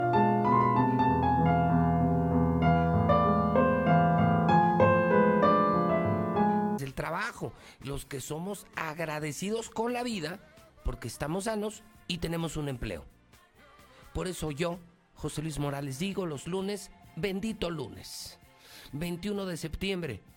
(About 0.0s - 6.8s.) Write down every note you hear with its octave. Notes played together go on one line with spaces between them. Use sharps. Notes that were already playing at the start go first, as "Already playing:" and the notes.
Already playing: B2 D4 F4 F5
G#3 A5
B2 B5
C6
B5
C3 A5
A5
E2
G#5
E3
F5
E2
C3
E2
E3 F5
A2
D5
G#3
B3 C5
E3 F5
A2 F5
F3 G#5
A2 C5
G#3 B4
D4 D5
F3
E5
A2
G#3 G#5